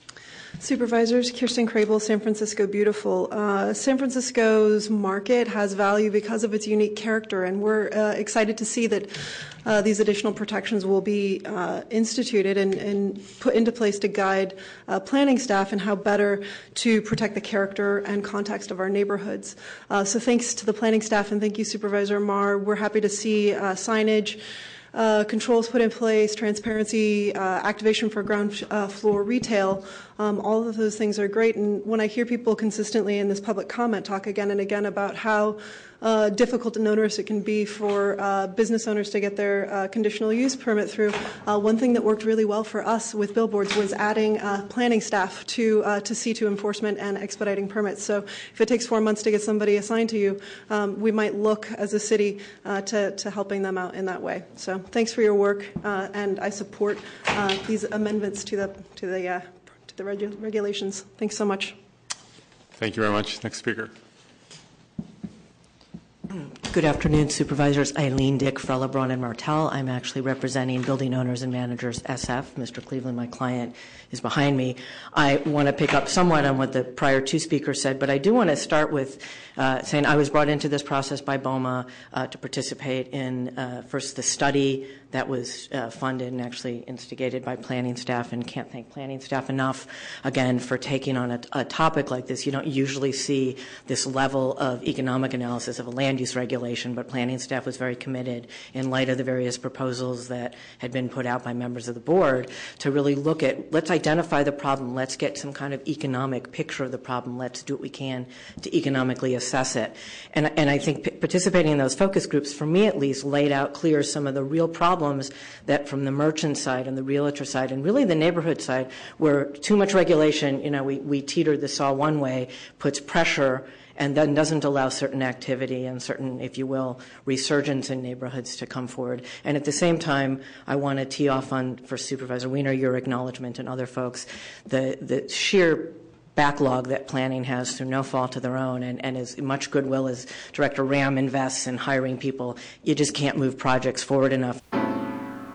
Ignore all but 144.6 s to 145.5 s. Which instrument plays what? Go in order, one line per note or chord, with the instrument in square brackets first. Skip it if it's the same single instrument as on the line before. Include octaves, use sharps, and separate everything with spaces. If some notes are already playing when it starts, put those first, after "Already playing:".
[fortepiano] G2 B2 A3 C4 C#4 E4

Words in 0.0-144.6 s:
Supervisors, Kirsten Crable, San Francisco Beautiful. Uh, San Francisco's market has value because of its unique character, and we're uh, excited to see that uh, these additional protections will be uh, instituted and, and, put into place to guide uh, planning staff and how better to protect the character and context of our neighborhoods. Uh, so thanks to the planning staff and thank you, Supervisor Mar. We're happy to see signage uh, controls put in place, transparency, uh, activation for ground uh, floor retail. Um, all of those things are great. And when I hear people consistently in this public comment talk again and again about how uh, difficult and onerous it can be for uh, business owners to get their uh, conditional use permit through. Uh, one thing that worked really well for us with billboards was adding uh, planning staff to uh, to see to enforcement and expediting permits. So if it takes four months to get somebody assigned to you, um, we might look as a city to to helping them out in that way. So thanks for your work, and I support these amendments to the to the the regu- regulations. Thanks so much. Thank you very much. Next speaker. Good afternoon, Supervisors. Eileen Dick, Farella, Braun, and Martel. I'm actually representing Building Owners and Managers SF. Mr. Cleveland, my client, is behind me. I want to pick up somewhat on what the prior two speakers said, but I do want to start with uh, saying I was brought into this process by BOMA uh, to participate in uh, first the study that was funded and actually instigated by planning staff, and can't thank planning staff enough again for taking on a topic like this. You don't usually see this level of economic analysis of a land use regulation, but planning staff was very committed in light of the various proposals that had been put out by members of the board to really look at let's identify the problem, let's get some kind of economic picture of the problem, let's do what we can to economically assess it. And, I think participating in those focus groups, for me at least, laid out clear some of the real problems that from the merchant side and the realtor side and really the neighborhood side, where too much regulation, you know, we, teetered the saw one way, puts pressure and then doesn't allow certain activity and certain, if you will, resurgence in neighborhoods to come forward. And at the same time, I want to tee off on, for Supervisor Wiener, your acknowledgement and other folks, the, the sheer backlog that planning has through no fault of their own and, and as much goodwill as Director Rahaim invests in hiring people, you just can't move projects forward enough.